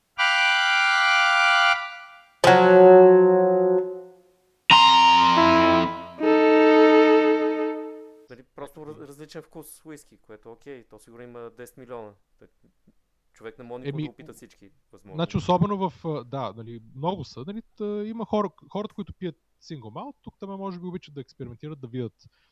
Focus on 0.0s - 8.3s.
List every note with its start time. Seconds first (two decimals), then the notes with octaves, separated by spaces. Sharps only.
0.18 F5 G5 B5 D6 F6 F#6
2.44 F3 F#3
4.71 F2 A#5 C6
5.37 E4
6.21 D#4 A4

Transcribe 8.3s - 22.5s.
Дали, просто различен вкус уиски, което окей. То сигурно има 10 милиона. Човек не може Еми, да опита всички възможности. Значи, особено в... Да, нали, много са. Нали, има хора, хората, които пият single malt. Тук там може би обичат да експериментират, да видят